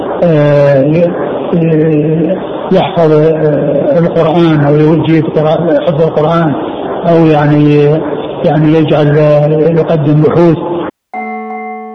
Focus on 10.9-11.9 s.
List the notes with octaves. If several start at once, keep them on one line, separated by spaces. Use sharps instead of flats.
A3 F#5
F#5